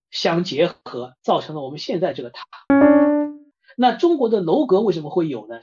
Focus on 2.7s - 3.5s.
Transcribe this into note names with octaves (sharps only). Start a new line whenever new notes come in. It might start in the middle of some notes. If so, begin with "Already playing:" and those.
Already playing: C#4
D4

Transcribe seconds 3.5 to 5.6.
那中国的楼阁为什么会有呢？